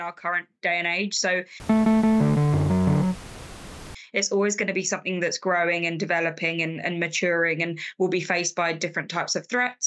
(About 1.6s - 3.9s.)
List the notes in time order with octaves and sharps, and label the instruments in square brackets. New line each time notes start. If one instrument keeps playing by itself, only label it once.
[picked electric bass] A3
A3
A3
D3
D3
F#2
F#3
D3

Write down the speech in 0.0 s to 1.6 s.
our current day and age. So